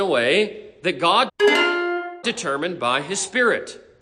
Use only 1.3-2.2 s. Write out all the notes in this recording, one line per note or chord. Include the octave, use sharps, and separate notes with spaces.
G#4
D4
F4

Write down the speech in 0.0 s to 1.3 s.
way that God